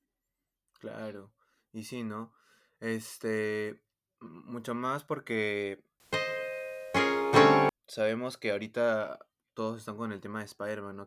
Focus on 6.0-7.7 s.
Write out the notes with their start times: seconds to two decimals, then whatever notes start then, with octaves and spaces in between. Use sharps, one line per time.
6.13 C5 D#5
6.94 C#4 F4 G#4 A#4
7.33 D3 G3 A3 C4 C#4 C#5